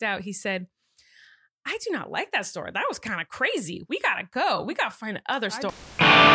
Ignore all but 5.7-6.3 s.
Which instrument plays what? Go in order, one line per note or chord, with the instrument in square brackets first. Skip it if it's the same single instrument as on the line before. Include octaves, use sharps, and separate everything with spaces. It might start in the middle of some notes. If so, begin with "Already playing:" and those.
[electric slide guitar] E3 A3 D4 G4